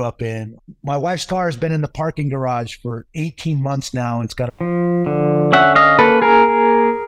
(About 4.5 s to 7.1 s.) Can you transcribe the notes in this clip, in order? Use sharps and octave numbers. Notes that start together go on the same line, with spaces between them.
F3
D3
C#4 E5 F#5
D#5 F5
A#3 A4 B4
G#4 A#4